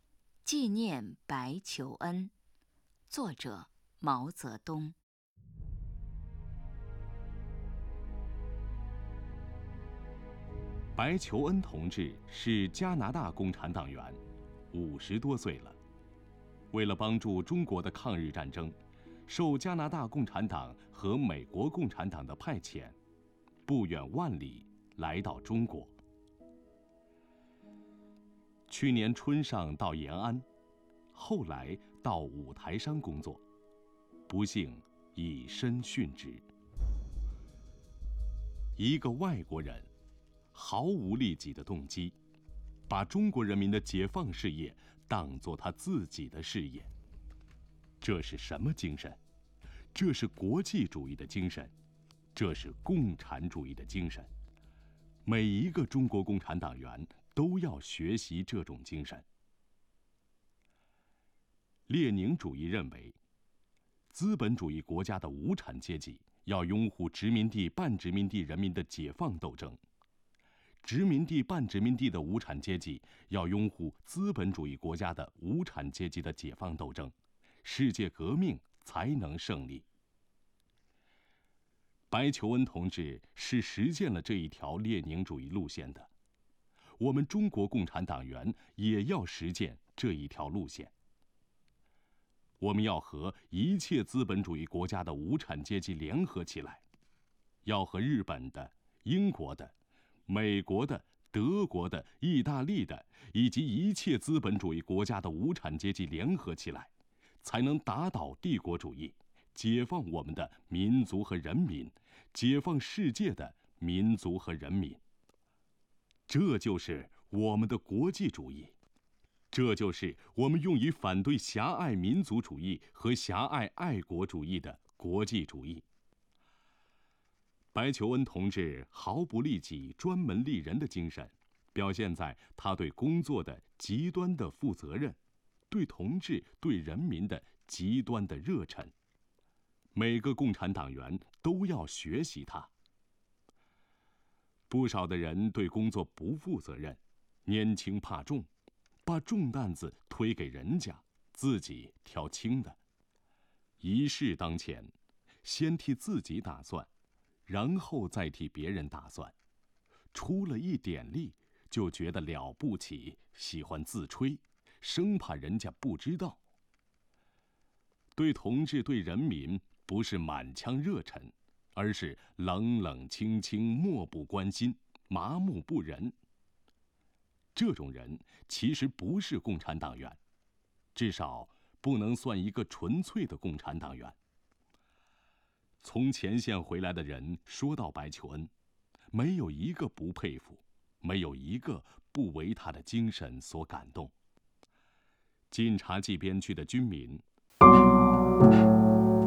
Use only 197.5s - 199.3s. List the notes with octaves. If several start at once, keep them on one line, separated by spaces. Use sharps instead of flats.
C2 B2 F#3 C6 D6
A2 F#3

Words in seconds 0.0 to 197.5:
《纪念白求恩》，作者毛泽东。白求恩同志是加拿大共产党员，五十多岁了。为了帮助中国的抗日战争，受加拿大共产党和美国共产党的派遣，不远万里来到中国。去年春上到延安，后来到五台山工作，不幸以身殉职。一个外国人，毫无利己的动机，把中国人民的解放事业当作他自己的事业。这是什么精神？这是国际主义的精神，这是共产主义的精神。每一个中国共产党员。都要学习这种精神。列宁主义认为，资本主义国家的无产阶级要拥护殖民地半殖民地人民的解放斗争，殖民地半殖民地的无产阶级要拥护资本主义国家的无产阶级的解放斗争，世界革命才能胜利。白求恩同志是实践了这一条列宁主义路线的。我们中国共产党员也要实践这一条路线。我们要和一切资本主义国家的无产阶级联合起来，要和日本的、英国的、美国的、德国的、意大利的以及一切资本主义国家的无产阶级联合起来，才能打倒帝国主义，解放我们的民族和人民，解放世界的民族和人民。这就是我们的国际主义，这就是我们用以反对狭隘民族主义和狭隘爱国主义的国际主义。白求恩同志毫不利己、专门利人的精神，表现在他对工作的极端的负责任，对同志、对人民的极端的热忱。每个共产党员都要学习他。不少的人对工作不负责任，拈轻怕重，把重担子推给人家，自己挑轻的。一事当前，先替自己打算，然后再替别人打算。出了一点力，就觉得了不起，喜欢自吹，生怕人家不知道。对同志、对人民，不是满腔热忱。而是冷冷清清、漠不关心、麻木不仁。这种人其实不是共产党员，至少不能算一个纯粹的共产党员。从前线回来的人说到白求恩，没有一个不佩服，没有一个不为他的精神所感动。晋察冀边区的军民，